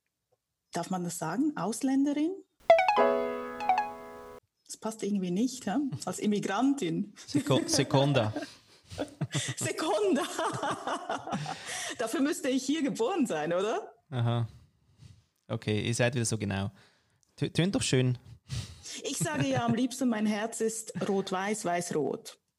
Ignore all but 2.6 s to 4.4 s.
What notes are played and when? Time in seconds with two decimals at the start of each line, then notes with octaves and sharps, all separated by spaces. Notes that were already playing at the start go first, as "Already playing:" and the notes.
2.70 E5
2.79 F#5
2.88 G#5
2.96 B3 G#4 C#5 E5 B5
3.60 G#5
3.69 F#5
3.78 G#5